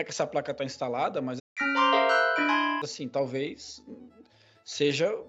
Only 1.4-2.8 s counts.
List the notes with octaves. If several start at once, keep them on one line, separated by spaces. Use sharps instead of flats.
C#4 F6 A#6 B6 D7
C5 A#5 C6 D6
G#4 A#4 C5 E5 F5
B5 E6 F#6 G6
D4 E4 D#5 B5 D7
G#5 A5 B5 C6 G#6